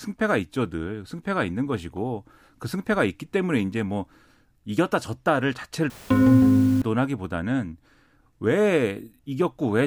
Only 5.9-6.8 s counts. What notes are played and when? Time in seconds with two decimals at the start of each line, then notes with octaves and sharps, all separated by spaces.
6.10 G#2 C4
6.26 A#2
6.42 G#2